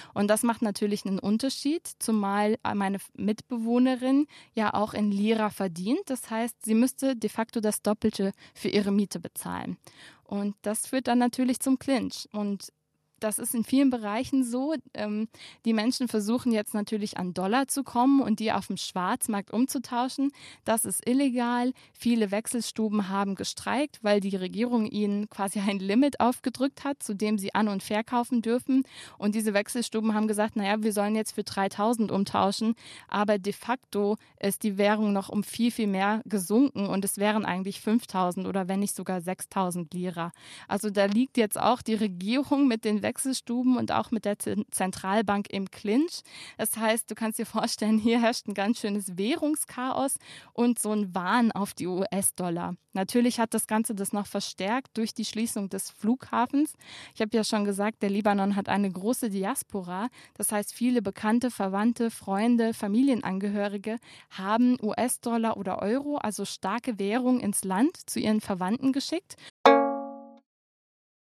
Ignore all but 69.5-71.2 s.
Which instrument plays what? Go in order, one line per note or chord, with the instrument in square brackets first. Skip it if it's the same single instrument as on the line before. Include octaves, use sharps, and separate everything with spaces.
[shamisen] A#3 C#4